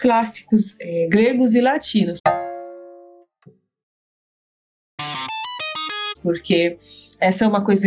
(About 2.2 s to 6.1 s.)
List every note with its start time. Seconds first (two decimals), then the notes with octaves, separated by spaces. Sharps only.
2.26 F4 C#5 D#5 F5 G5 A5
4.99 D3
5.15 C3
5.29 A5
5.45 B5
5.60 D#5
5.76 D#4
5.90 G#4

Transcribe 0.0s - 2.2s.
clássicos é, gregos e latinos,